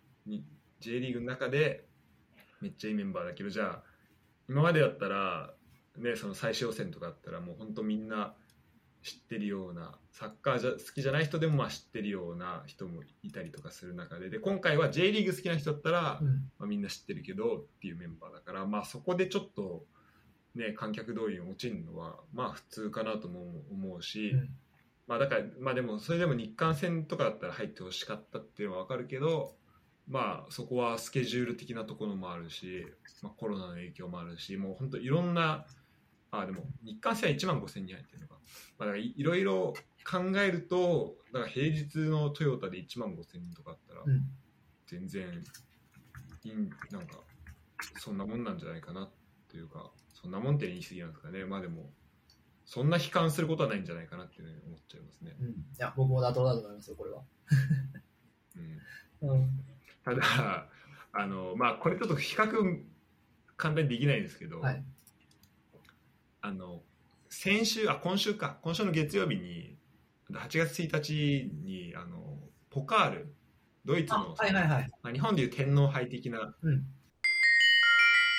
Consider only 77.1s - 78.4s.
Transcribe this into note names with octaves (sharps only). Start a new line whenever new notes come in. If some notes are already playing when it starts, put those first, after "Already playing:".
C7
A#6
F#7
F6
D7
B6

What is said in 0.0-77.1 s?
に J リーグの中で めっちゃいいメンバーだけどじゃあ今までだったら、ね、その最終予選とかだったらもう本当みんな 知ってるようなサッカーじゃ好きじゃない人でもまあ知ってるような人もいたりとかする中でで今回は J リーグ好きな人だったら、うん。まあ、みんな知ってるけどっていうメンバーだから、まあ、そこでちょっと、ね、観客動員落ちるのはまあ普通かなとも思うし。うん。まあだから、まあでもそれでも日韓戦とかだったら入ってほしかったっていうのは分かるけど、まあそこはスケジュール的なところもあるし、まあコロナの影響もあるし、もう本当いろんな、あでも日韓戦は1万5000人入ってるのか。まあだからいいろいろ 考えると、だから平日のトヨタで1万5000人とかあったらうん。全然いい、なんかそんなもんなんじゃないかなっていうか、そんなもんって言い過ぎなんですかね。まあでも、そんな悲観することはないんじゃないかなっていうふうに思っちゃいますね。うん。いや、僕も妥当だと思いますよ、これは。うん うん。ただ、あの、まあ、これちょっと比較簡単にできないんですけど、はい。あの、先週、あ、今週か、今週の月曜日に、8月1日に、あの、ポカールドイツあの、はいはいはい。まあ、日本でいう天皇杯的なうん。